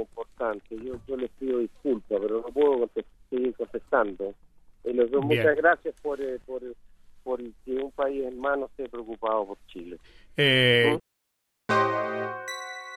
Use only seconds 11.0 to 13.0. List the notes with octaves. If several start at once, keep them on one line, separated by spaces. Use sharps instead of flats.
A2 F#4 G4 C5 D#5
B6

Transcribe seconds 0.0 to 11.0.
importante. Yo, yo les pido disculpas, pero no puedo seguir contestando. Eh, les doy muchas gracias por, eh, por, hermano esté preocupado por Chile. Eh,